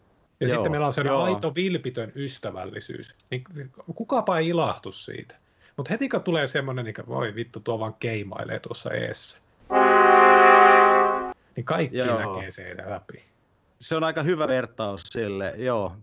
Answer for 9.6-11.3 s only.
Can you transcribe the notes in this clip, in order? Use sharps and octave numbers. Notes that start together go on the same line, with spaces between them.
G#3 C4 F#4 G4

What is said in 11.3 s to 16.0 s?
niin kaikki Joo. näkee sen läpi. Se on aika hyvä vertaus sille, joo.